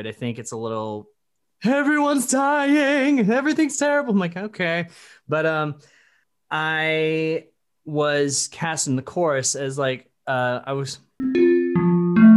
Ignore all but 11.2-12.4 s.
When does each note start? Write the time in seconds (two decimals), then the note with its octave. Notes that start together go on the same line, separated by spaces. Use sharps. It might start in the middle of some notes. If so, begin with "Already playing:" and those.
Already playing: C4
11.35 F4
11.75 F3
12.16 A3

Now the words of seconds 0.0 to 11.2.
I think it's a little. Everyone's dying. Everything's terrible. I'm like, okay, but um, I was cast in the chorus as like uh, I was